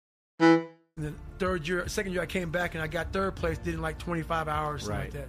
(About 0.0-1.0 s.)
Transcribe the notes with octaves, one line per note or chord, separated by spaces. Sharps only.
E3